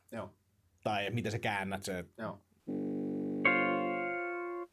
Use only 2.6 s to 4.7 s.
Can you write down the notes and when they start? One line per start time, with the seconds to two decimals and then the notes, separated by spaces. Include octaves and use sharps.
2.68 G1
3.45 F4 C5 C#5